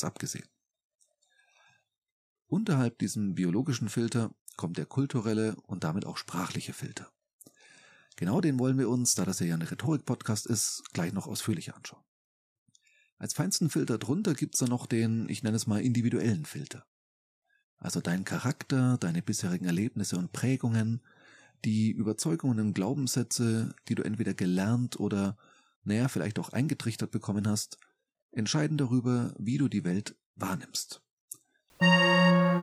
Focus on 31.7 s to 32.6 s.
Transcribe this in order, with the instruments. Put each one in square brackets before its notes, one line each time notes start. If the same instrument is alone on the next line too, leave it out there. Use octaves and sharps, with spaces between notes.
[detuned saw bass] F3 [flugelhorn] C#5 [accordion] A#5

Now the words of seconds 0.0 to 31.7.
abgesehen. Unterhalb diesem biologischen Filter kommt der kulturelle und damit auch sprachliche Filter. Genau den wollen wir uns, da das ja ein Rhetorik-Podcast ist, gleich noch ausführlicher anschauen. Als feinsten Filter drunter gibt's dann noch den, ich nenne es mal, individuellen Filter. Also dein Charakter, deine bisherigen Erlebnisse und Prägungen, die Überzeugungen und Glaubenssätze, die du entweder gelernt oder, naja, vielleicht auch eingetrichtert bekommen hast, entscheiden darüber, wie du die Welt wahrnimmst.